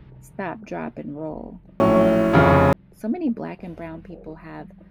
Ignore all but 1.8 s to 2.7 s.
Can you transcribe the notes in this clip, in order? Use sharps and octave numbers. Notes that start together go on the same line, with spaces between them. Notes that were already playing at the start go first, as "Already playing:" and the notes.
Already playing: A#1 A2 F#3 C#4
F1 F2 C#3